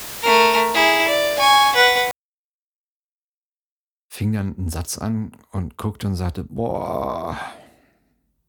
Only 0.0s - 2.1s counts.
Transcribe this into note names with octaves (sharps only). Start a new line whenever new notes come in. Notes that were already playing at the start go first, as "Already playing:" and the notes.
A3 A#4
E4 G#4
D5
G#5 C#6
B4 F#5